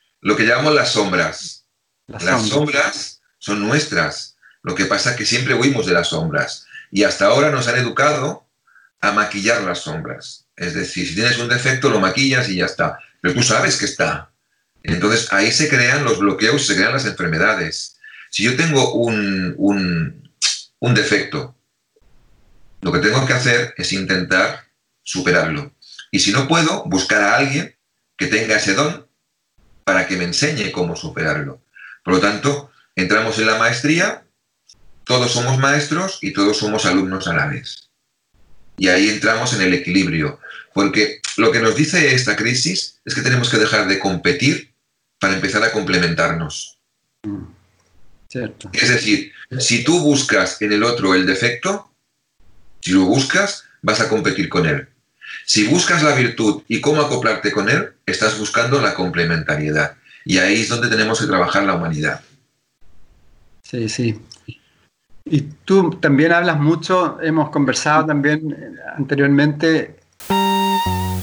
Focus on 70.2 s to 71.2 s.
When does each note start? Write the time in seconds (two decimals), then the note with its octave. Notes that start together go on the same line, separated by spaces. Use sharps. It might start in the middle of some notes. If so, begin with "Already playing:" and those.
70.30 G3 A#5
70.86 F#2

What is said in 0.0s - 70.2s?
Lo que llamamos las sombras. Las, sombras. sombras son nuestras. Lo que pasa es que siempre huimos de las sombras. Y hasta ahora nos han educado a maquillar las sombras. Es decir, si tienes un defecto, lo maquillas y ya está. Pero tú sabes que está. Entonces ahí se crean los bloqueos, se crean las enfermedades. Si yo tengo un, un, defecto, lo que tengo que hacer es intentar superarlo. Y si no puedo, buscar a alguien que tenga ese don para que me enseñe cómo superarlo. Por lo tanto, entramos en la maestría, todos somos maestros y todos somos alumnos a la vez. Y ahí entramos en el equilibrio, porque lo que nos dice esta crisis es que tenemos que dejar de competir para empezar a complementarnos. Es decir, si tú buscas en el otro el defecto, si lo buscas, vas a competir con él. Si buscas la virtud y cómo acoplarte con él, estás buscando la complementariedad. Y ahí es donde tenemos que trabajar la humanidad. Sí, sí. Y tú también hablas mucho, hemos conversado también eh, anteriormente,